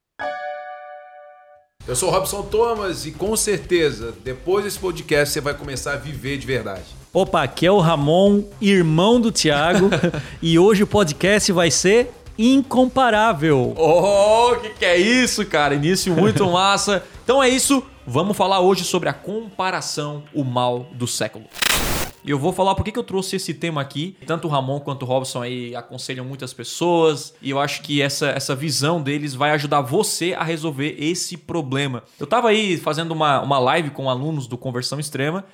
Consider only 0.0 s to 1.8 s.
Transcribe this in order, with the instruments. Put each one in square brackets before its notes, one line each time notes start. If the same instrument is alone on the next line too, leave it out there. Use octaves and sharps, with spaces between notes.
[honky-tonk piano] D5 F#5 G#6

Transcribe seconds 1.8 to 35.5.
Eu sou o Robson Thomas e com certeza, depois desse podcast, você vai começar a viver de verdade. Opa, aqui é o Ramon, irmão do Thiago, e hoje o podcast vai ser incomparável. Oh, que que é isso, cara? Início muito massa. Então é isso, vamos falar hoje sobre a comparação, o mal do século. E eu vou falar por que eu trouxe esse tema aqui. Tanto o Ramon quanto o Robson aí aconselham muitas pessoas. E eu acho que essa, essa visão deles vai ajudar você a resolver esse problema. Eu tava aí fazendo uma, uma live com alunos do Conversão Extrema.